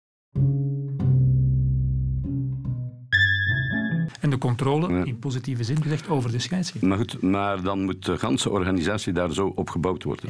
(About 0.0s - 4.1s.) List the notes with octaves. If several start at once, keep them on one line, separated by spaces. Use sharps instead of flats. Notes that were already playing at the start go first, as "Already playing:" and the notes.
C#3 D4
F#1 C2
C2 C#4
B2
G2 G#6 A6
D#1 G#2 C3
F#3 A3 C#4
C3 E3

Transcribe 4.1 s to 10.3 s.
en de controle, ja. in positieve zin gezegd, over de scheidsrechter. Maar goed, maar dan moet de ganse organisatie daar zo op gebouwd worden.